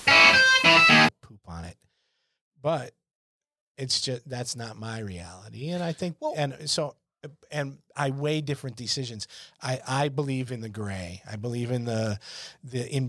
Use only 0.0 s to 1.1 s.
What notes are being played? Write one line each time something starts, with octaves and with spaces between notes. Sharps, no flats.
C#4 E4
C5
E3 E4
E5
D#2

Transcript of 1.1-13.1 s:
poop on it? But it's just, that's not my reality. And I think, Well- and so, and I weigh different decisions. I, I believe in the gray. I believe in the, the in